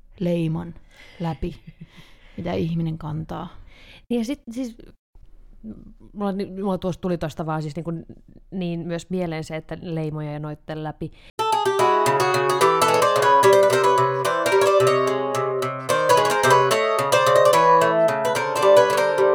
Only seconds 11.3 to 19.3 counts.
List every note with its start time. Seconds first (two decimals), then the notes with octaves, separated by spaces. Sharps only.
11.39 A4
11.52 G#4
11.65 G4
11.79 G#3 E4 F#4
12.06 C#3
12.20 F#4 G#4
12.34 C#3
12.50 G#4
12.61 E3 G4 A4
12.82 A4 B4
12.88 G#3
12.94 C#5
13.02 C5 D5
13.16 C#3
13.22 B4 C#5
13.43 G3 C#5
13.53 C5
13.63 B4
13.70 C3 A#4 C5
13.84 B4 C#5
13.98 C3
14.25 E3 C5 D5
14.46 A#4 C5
14.52 G3
14.61 C#5
14.66 C5 D5
14.80 C3
14.87 C#5 D#5
15.07 G#3
15.35 C3
15.62 C3
15.89 D#3 C5 D5
16.09 B4 C#5
16.17 G#3
16.25 C#5
16.30 A#4 C5
16.43 C3 C5
16.50 B4 C#5
16.71 A3 C#5 D#5
16.99 C#3
17.12 C5 D5
17.26 C#3
17.36 D#5
17.45 D5
17.53 E3 B4 C#5
17.81 A3
18.08 C#3
18.25 B4
18.35 D3 A#4 C5
18.56 C5 D5
18.62 G3
18.77 B4 C#5
18.90 D3 C#5
18.97 A#4 C5
19.18 G3